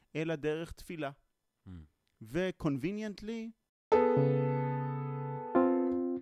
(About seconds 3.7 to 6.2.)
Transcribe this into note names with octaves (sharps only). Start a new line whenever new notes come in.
B3 G#4 A4
C#3
C4 F4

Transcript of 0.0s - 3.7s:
אלא דרך תפילה. Mm. ו-conveniently,